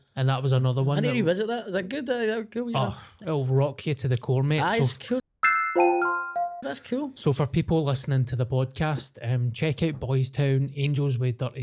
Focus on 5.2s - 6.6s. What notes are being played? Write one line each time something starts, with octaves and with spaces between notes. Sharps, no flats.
E6 F#6 G6 A6 C7 E7
F4 C5 F5 G5 A5 D#7
C6 F6
F5